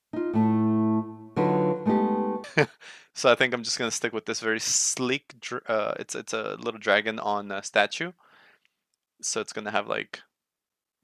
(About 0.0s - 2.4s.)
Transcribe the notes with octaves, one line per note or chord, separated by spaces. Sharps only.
D#4 F4
A2 A3
D3 F#3 D#4 F4 F#4 B4
G#3 A3 B3 D#4 G4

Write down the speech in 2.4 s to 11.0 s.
so I think I'm just gonna stick with this very sleek. Uh, it's it's a little dragon on a statue, so it's gonna have like.